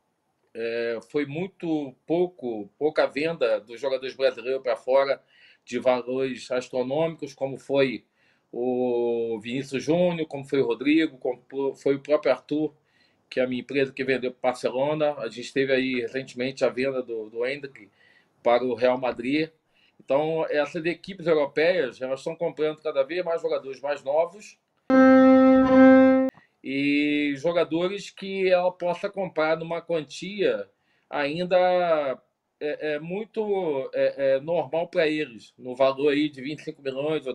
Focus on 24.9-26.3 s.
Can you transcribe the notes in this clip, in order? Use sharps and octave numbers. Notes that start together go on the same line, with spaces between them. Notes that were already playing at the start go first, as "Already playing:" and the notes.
Already playing: C4
C4